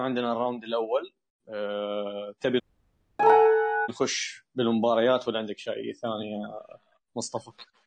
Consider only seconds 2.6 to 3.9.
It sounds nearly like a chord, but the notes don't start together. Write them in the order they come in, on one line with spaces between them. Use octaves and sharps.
G#5 A4 A#5 F#5